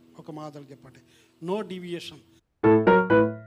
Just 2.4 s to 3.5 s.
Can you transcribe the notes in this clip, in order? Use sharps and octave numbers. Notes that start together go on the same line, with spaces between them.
A2 A4
F#3 A#4
A2 B4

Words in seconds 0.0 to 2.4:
ఒక మాటలు చెప్పండి. నో డివియేషన్